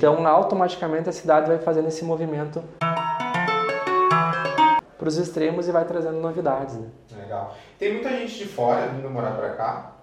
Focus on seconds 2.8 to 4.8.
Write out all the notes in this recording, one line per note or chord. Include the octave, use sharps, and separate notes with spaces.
E3
A#5
B3
F3
A4
C#5
F#4
E3
C5
C#5
D#4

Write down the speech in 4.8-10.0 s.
para os extremos e vai trazendo novidades. Né? Legal. Tem muita gente de fora vindo morar pra cá.